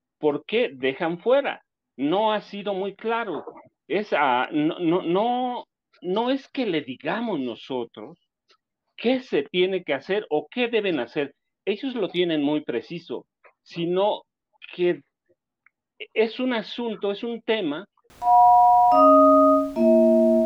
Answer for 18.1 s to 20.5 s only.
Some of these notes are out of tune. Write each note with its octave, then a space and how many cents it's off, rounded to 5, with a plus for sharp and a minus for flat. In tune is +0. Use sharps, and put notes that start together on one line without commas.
F#5 -45 B5 -40
C#4 +0 D#5 +0 D#6 +0
A#3 +0 F4 -25 E5 -45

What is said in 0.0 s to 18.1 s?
por qué dejan fuera. No ha sido muy claro. Es, no, no, no, no es que le digamos nosotros qué se tiene que hacer o qué deben hacer. Ellos lo tienen muy preciso, sino que es un asunto, es un tema